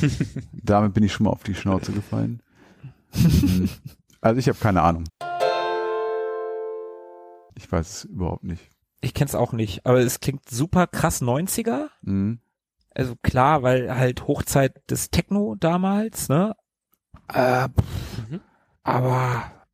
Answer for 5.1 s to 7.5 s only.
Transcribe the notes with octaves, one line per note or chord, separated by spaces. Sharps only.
F4
F4 A4 C5 E5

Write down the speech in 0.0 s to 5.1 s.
damit bin ich schon mal auf die Schnauze gefallen. Also ich habe keine Ahnung.